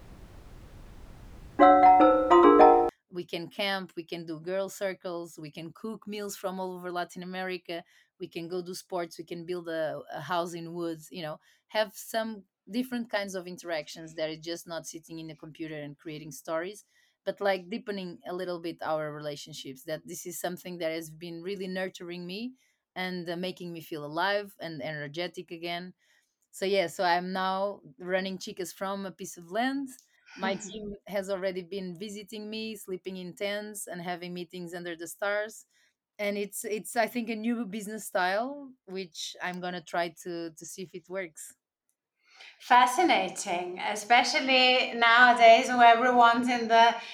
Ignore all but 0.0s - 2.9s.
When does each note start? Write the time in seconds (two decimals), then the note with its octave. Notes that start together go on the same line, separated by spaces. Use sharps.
1.59 D4 F#4 C#5 F5 F#5 E6
1.83 F#5 A#5
2.00 D#4 B4 C5 A5 E6
2.30 F4 F5 A#5 C6 D#6
2.43 D4 G#4 A#4 C6 E6
2.59 A#4 D#5 F#5 G5 A5 A#5